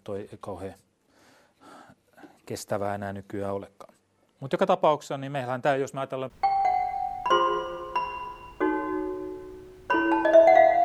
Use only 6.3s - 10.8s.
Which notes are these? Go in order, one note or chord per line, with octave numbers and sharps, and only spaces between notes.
G5
F#5
B5
F4 G#4 C5 C6
B5
D#4 F#4 A4 C#5
E4 A4 C#5 B5
A5
D#5
E5
F#5
F5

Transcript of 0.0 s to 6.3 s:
ei kauhean kestävää enää nykyään olekaan. Mutta joka tapauksessa, niin meillähän tämä, jos me ajatellaan